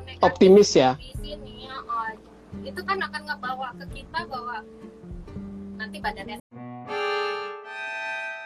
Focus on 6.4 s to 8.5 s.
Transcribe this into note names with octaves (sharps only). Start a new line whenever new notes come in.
B2
G#4 A4 D5 G5 F6
E5 G5 A5 D#6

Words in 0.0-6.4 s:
negatif Optimis ya. di sini ya, oh, itu kan akan ngebawa ke kita bahwa nanti badannya